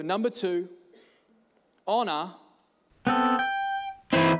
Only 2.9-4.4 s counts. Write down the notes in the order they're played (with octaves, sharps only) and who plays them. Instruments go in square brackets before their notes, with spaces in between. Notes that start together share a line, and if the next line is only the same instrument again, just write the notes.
[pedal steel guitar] B3 C4 A4
G5
[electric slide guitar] E3 C4 [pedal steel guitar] D#4 E4 B4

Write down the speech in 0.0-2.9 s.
And number two, honor,